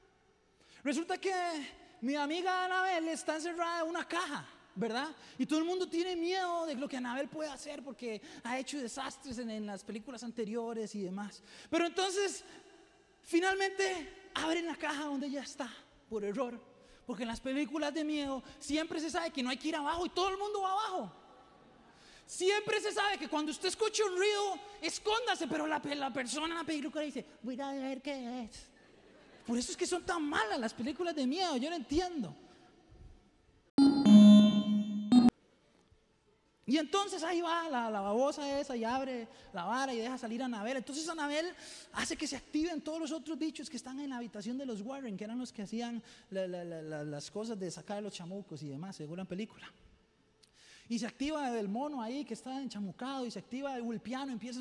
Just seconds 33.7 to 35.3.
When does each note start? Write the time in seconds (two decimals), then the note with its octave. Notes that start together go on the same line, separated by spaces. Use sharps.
33.78 C#4
34.06 G#3
35.12 B3